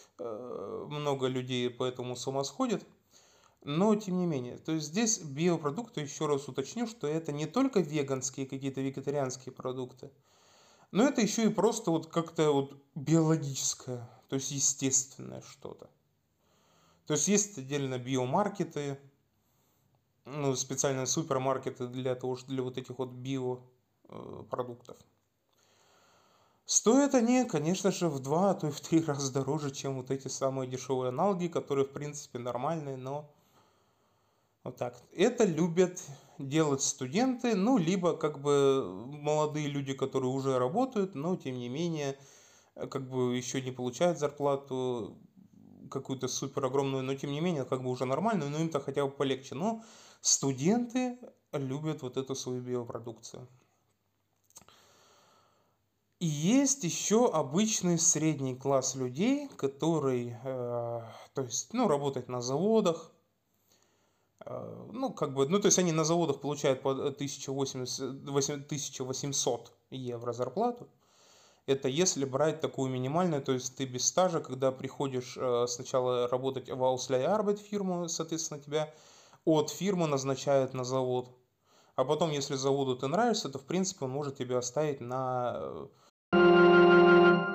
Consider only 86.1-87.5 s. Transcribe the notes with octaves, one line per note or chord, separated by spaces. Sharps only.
F3 G3 F4 F6